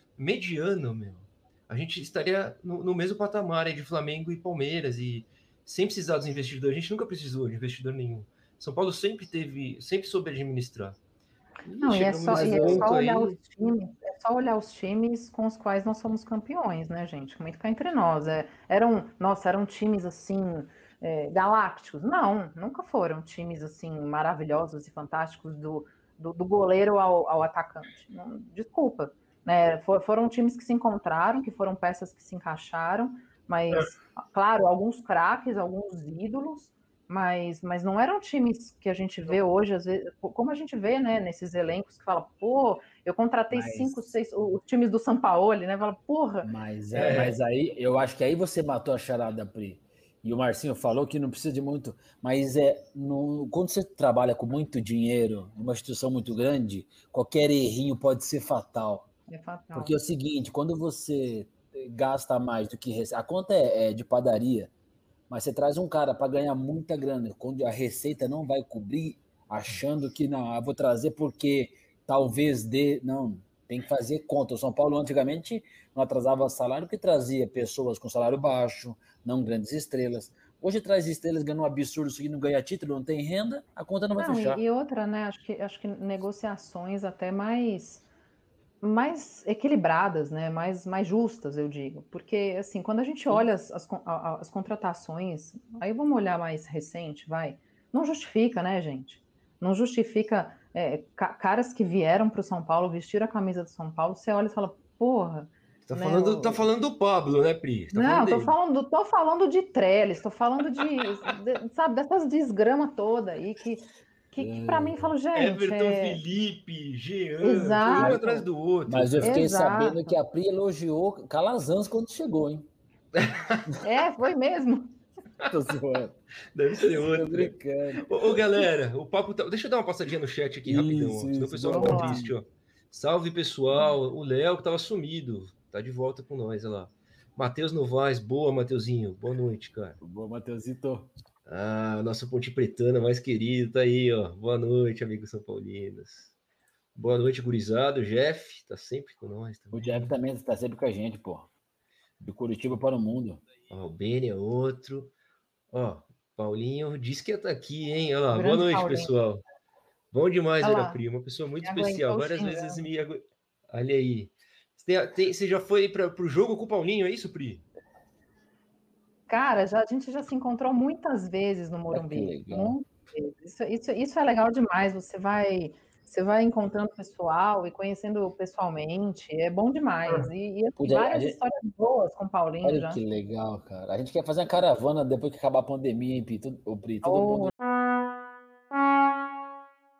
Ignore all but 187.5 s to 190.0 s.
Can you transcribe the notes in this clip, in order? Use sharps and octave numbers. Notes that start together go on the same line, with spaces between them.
B3
C#4